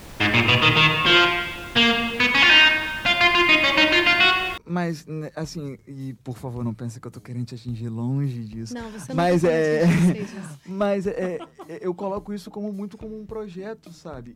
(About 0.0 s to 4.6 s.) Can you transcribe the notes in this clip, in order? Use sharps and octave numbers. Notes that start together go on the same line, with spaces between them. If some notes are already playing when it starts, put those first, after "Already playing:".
G#2
A#2
B2
D#3
D#3
F3
A#3
B3
C#4
F4
D#4
F4
F4
F4
D#4
C#4
D#4
F4
F4
F#4